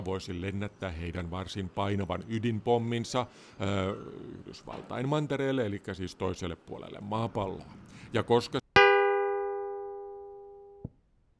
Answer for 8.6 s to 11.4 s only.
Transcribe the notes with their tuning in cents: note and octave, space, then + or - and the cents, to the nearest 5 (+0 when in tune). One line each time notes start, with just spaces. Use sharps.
G4 +40 B4 +0